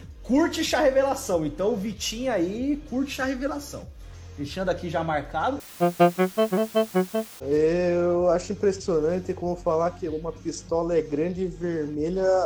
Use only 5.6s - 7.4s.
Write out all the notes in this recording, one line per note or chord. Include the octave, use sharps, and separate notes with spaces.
F3
F3
F#3
A3
F#3
A3
A3
F#3
A3